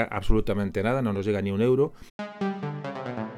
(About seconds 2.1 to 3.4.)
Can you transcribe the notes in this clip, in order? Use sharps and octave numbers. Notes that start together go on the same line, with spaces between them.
G#3
G3
D3
C#3
C3
B2
A2